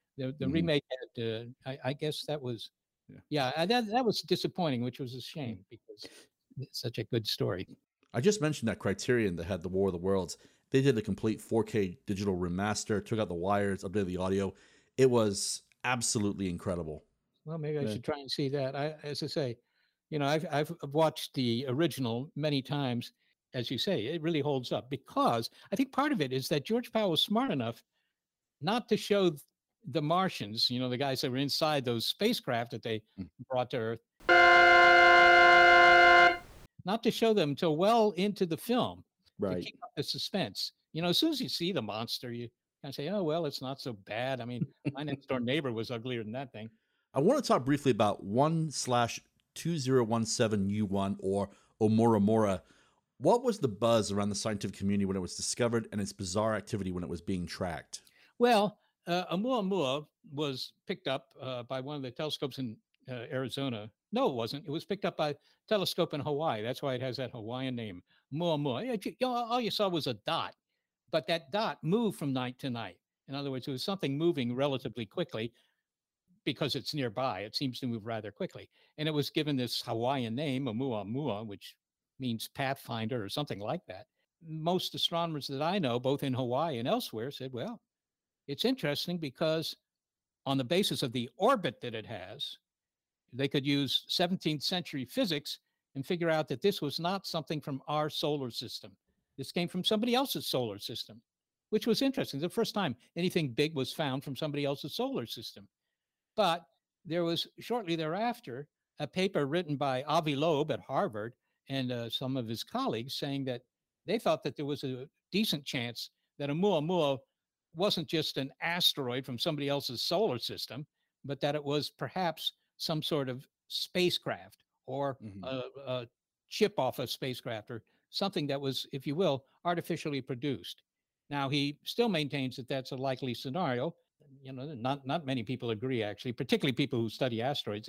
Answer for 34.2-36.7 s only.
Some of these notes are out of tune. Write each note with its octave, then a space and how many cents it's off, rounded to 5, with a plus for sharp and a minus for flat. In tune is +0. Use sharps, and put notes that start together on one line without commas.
F4 +0 C5 -5 F#5 -40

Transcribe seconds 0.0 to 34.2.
The the Mhm. remake had, uh, I, I guess that was, Yeah. yeah, that that was disappointing, which was a shame because it's such a good story. I just mentioned that Criterion that had the War of the Worlds. They did a complete 4K digital remaster, took out the wires, updated the audio. It was absolutely incredible. Well, maybe I should try and see that. I, as I say, you know, I've I've watched the original many times. As you say, it really holds up because I think part of it is that George Pal was smart enough not to show the Martians, you know, the guys that were inside those spacecraft that they Mm. brought to Earth,